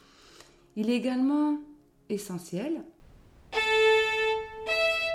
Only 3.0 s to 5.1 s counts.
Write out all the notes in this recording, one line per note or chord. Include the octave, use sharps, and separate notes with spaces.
A4
E5